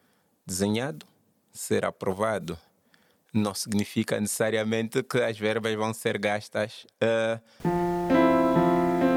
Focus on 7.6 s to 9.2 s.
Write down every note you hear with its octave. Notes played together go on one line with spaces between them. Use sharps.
F3
C4 E4
F3
C4